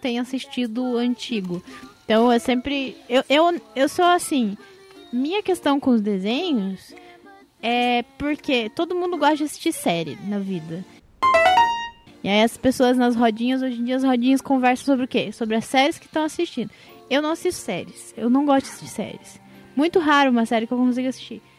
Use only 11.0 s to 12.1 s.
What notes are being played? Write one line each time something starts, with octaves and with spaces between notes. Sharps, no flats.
C6
E5
F#5
A#5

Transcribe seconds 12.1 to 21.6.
E aí as pessoas nas rodinhas, hoje em dia as rodinhas conversam sobre o quê? Sobre as séries que estão assistindo. Eu não assisto séries. Eu não gosto de assistir séries. Muito raro uma série que eu consigo assistir.